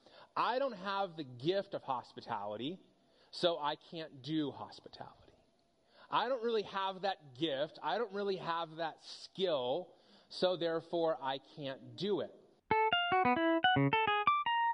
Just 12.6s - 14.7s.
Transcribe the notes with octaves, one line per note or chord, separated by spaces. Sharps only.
A4
F5
F#4
B3
E4
F#5
C#3
A4
G#4
D6
A#5